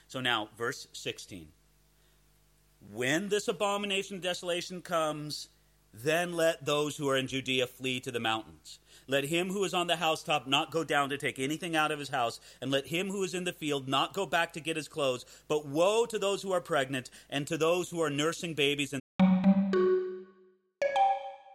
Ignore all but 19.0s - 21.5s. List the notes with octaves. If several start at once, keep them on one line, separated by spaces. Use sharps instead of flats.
F#3
G3
F#4
C#5
G5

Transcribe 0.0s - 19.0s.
So now, verse 16. When this abomination of desolation comes, then let those who are in Judea flee to the mountains. Let him who is on the housetop not go down to take anything out of his house, and let him who is in the field not go back to get his clothes. But woe to those who are pregnant, and to those who are nursing babies in